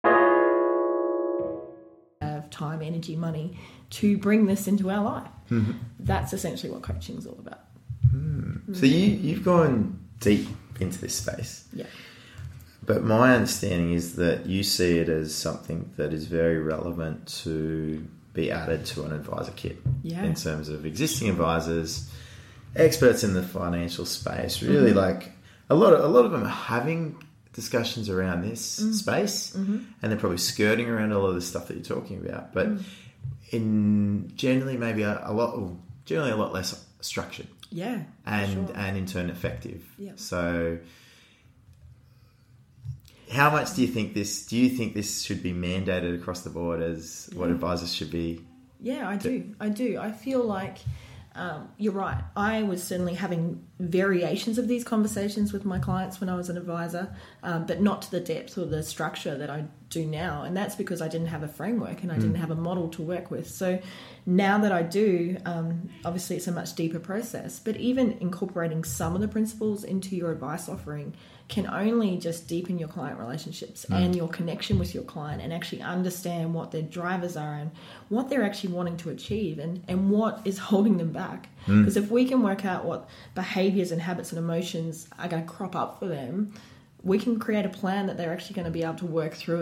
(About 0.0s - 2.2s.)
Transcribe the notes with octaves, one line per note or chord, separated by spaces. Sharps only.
E4 F4 G#4 B4 C#5 D#5